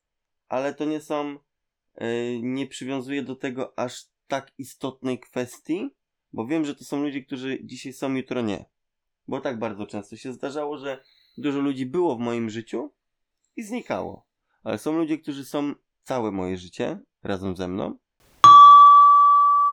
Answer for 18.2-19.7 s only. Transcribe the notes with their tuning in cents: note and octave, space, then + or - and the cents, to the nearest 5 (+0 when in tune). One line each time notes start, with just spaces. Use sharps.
D6 -30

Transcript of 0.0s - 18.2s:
ale to nie są, yy, nie przywiązuję do tego aż tak istotnej kwestii, bo wiem, że to są ludzie, którzy dzisiaj są, jutro nie. Bo tak bardzo często się zdarzało, że dużo ludzi było w moim życiu i znikało. Ale są ludzie, którzy są całe moje życie razem ze mną